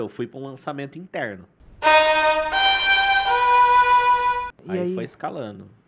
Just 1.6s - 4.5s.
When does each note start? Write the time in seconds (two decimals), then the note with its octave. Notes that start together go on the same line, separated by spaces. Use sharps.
1.84 D#4
2.53 G5
3.28 B4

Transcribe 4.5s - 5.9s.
E aí, aí? foi escalando.